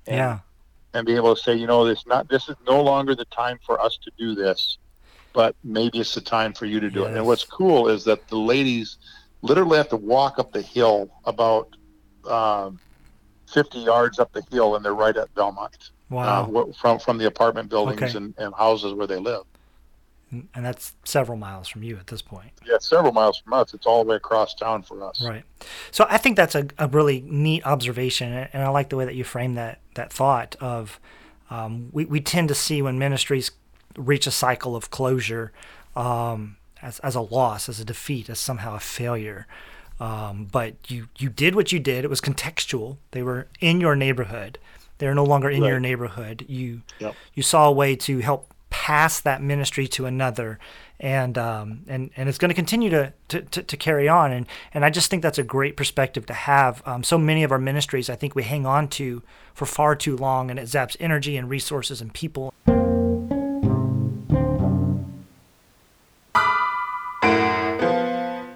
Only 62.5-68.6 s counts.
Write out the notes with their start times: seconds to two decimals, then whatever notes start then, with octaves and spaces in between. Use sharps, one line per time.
62.67 F2 A#3 C4
63.31 C#4
63.63 G#2 C3
64.30 D1 D3 C4
64.59 F#2 C3 D4
66.35 B5 D6 D#6 F6 F#6
67.22 F#2 A2 F#5 D7
67.79 F3 B3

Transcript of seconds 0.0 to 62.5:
And, yeah. and be able to say, you know, this not this is no longer the time for us to do this, but maybe it's the time for you to do it. And what's cool is that the ladies literally have to walk up the hill about um, 50 yards up the hill, and they're right at Belmont Wow. uh, from from the apartment buildings Okay. and, and houses where they live. and and that's several miles from you at this point. Yeah, several miles from us. It's all the way across town for us. Right. So I think that's a, a really neat observation, and I like the way that you frame that that thought of um, we we tend to see when ministries reach a cycle of closure um, as as a loss, as a defeat, as somehow a failure. Um, but you you did what you did. It was contextual. They were in your neighborhood. They're no longer in your neighborhood. You Yep. you saw a way to help pass that ministry to another and um, and and it's going to continue to, to, to, carry on and and I just think that's a great perspective to have um, so many of our ministries I think we hang on to for far too long and it zaps energy and resources and people